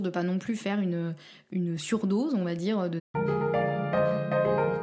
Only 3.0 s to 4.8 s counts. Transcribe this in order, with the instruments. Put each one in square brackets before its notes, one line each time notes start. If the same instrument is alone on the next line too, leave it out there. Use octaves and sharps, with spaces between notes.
[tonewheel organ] D3 F3 G#3 [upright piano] A#4
[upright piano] G#4
A#4
D5 F5
C5 D#5
C5 D#5
G#4 C5
A#4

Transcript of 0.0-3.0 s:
de pas non plus faire une, une surdose, on va dire, de